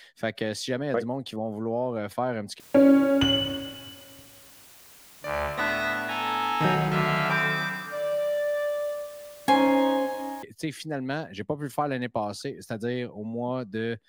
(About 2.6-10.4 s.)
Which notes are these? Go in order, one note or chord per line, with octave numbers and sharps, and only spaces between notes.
C#4
F#7
D2 D5
A2 B3 D4 E5 A5 A#6
A4 G#5 A#5
B1 D#3 F#3 D#5 G6
D2 D3 E5 F5
C4 A4 B5 D6 D#6
D5
C#4 D#4 C5 G#5